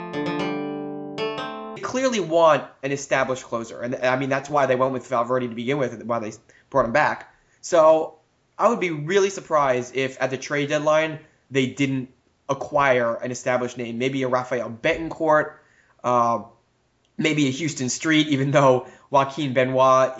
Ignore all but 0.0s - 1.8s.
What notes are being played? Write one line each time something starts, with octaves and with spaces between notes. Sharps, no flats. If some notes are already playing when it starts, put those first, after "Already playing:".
Already playing: F3 A3
D3
F3
G3
A3
C4